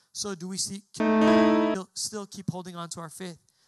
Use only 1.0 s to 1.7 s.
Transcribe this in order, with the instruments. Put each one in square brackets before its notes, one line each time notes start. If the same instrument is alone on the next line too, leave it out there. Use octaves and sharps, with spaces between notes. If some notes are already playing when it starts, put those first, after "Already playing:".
Already playing: [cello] A3 [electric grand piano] D#4
[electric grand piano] D#4
E4